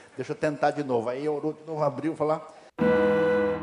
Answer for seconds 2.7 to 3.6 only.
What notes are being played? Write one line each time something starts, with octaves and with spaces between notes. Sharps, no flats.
E2 G#2 B4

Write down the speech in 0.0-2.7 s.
deixa eu tentar de novo. Aí orou de novo, abriu e falou: